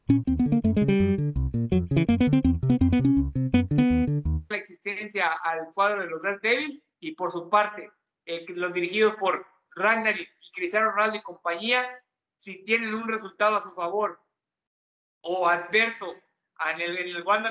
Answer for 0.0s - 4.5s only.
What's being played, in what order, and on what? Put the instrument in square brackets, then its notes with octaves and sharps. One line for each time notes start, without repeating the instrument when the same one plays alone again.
[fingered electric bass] A#2 C#4
D#2 C4
B3
D3
A#3
F#2 A3
G#3
C#3
G3
F#2
D3
C2
A#2
F2 F#3
C#3
E3
F#2 A#3
B3
D3
C4
E2 C4
C3
B3
F2 C4
B3
C3
C#4
C#2
C3
F#2 B3
D3
B3
D#2
D3
D#2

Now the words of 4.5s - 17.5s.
la existencia al cuadro de los Red Devils y por su parte, los dirigidos por Ragnar y Cristiano Ronaldo y compañía, si tienen un resultado a su favor o adverso en el, en el Wanda